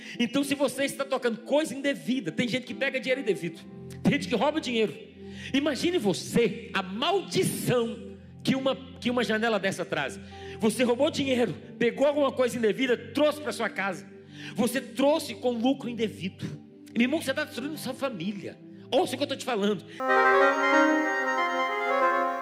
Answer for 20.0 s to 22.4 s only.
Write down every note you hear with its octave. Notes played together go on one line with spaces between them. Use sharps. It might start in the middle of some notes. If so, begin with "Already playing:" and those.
Already playing: C4
G4 D#5
A#4
G4 C5
C#5
C#4 D#5
C#4 A#5
C6
D#4 A#5
C4
G4
C4
A#5
F4 C6
C4 A#5
C6
G#4
F5
C4 C#5
F4 C5
C#5
C4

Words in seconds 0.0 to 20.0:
Então, se você está tocando coisa indevida, tem gente que pega dinheiro indevido, tem gente que rouba dinheiro. Imagine você a maldição que uma, que uma janela dessa traz. Você roubou dinheiro, pegou alguma coisa indevida, trouxe para sua casa. Você trouxe com lucro indevido. Meu irmão, você está destruindo sua família. Ouça o que eu estou te falando.